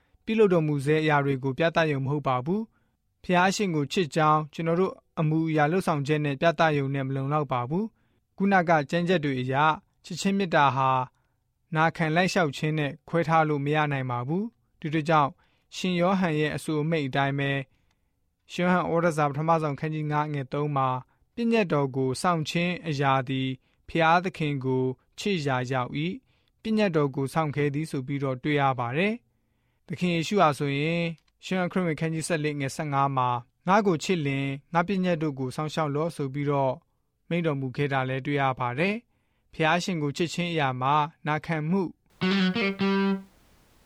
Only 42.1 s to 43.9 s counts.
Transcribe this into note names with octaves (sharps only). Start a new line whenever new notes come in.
F#3
G3
F#3
A#3
G3
G3